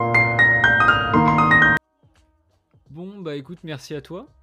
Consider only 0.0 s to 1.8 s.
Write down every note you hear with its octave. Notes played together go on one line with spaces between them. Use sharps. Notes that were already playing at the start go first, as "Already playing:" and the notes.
Already playing: A#2 A#3 C6
C7
A#6
G6
D#6
F6
D#3 A#3 C6
C6
D#6
A#6
G6